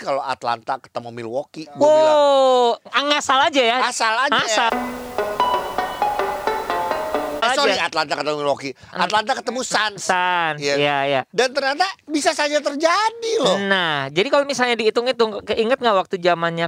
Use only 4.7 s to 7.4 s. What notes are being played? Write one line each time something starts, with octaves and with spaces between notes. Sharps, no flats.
B3
G#3
B5
F#3
F#4
G#5
G3
A4
F3
D#4
D3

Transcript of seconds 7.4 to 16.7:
eh, sorry, aja. Atlanta ketemu Milwaukee. Atlanta ketemu Suns. San, Iya. iya iya. Dan ternyata bisa saja terjadi loh. Nah, jadi kalau misalnya dihitung-hitung, keinget nggak waktu zamannya